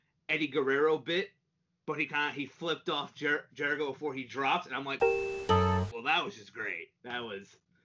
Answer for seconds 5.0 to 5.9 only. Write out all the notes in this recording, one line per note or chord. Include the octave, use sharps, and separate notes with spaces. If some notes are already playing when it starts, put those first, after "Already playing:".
G4 A#4 G5 E7
F#2 A4 D#6 F#7